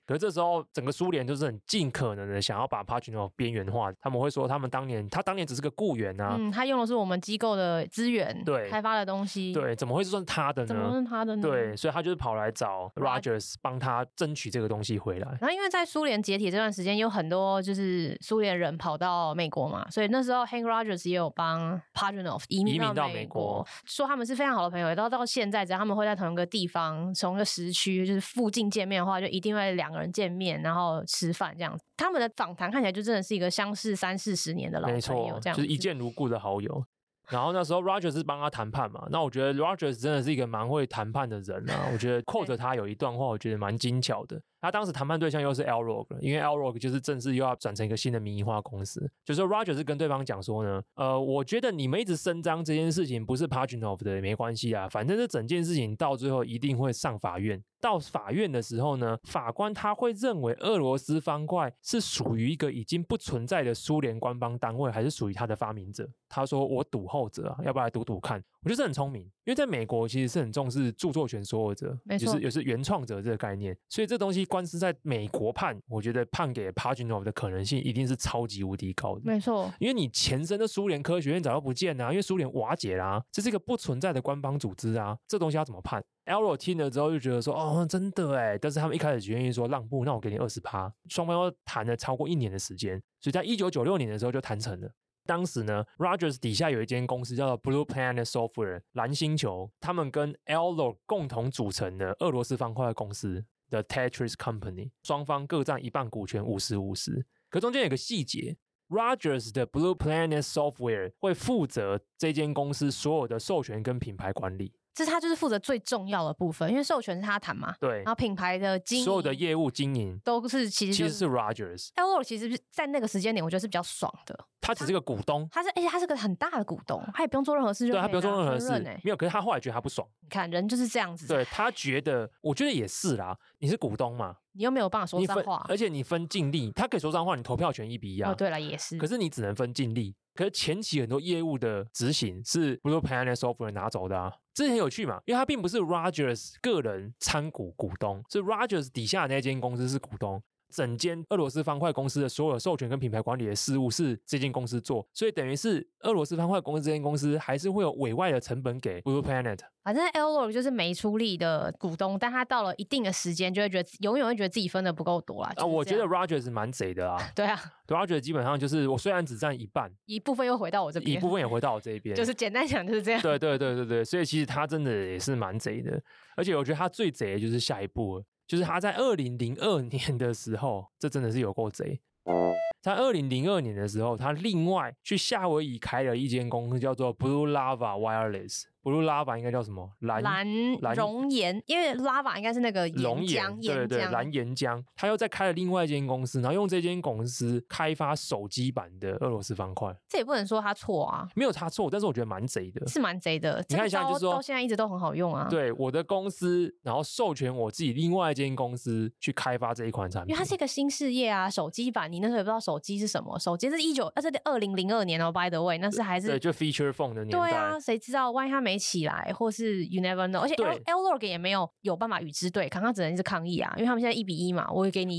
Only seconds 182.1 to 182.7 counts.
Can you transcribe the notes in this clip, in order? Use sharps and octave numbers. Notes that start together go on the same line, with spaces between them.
F2 F5
E5